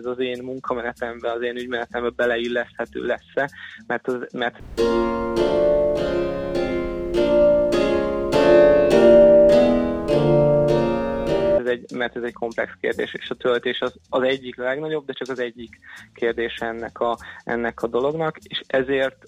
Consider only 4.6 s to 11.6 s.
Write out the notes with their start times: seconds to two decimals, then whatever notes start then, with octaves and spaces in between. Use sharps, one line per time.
4.77 A#3 C#4 F4 A#4
5.36 F3 A3 D4 F#4
5.95 C#3 F3 G#3
6.55 G#3 C4 F4
7.14 F3 A#3 D4
7.72 G#3 C#4 F4 G#4
8.32 C#3 F3 A3 D4
8.90 E3 G3 A#3
9.49 G#3 B3 E4
10.08 D3 F3 A#3
10.68 C#3 F3 A#3
11.27 E3 G3 A#3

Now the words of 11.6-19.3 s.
ez egy, mert ez egy komplex kérdés, és a töltés az, az egyik legnagyobb, de csak az egyik kérdés ennek a, ennek a dolognak, és ezért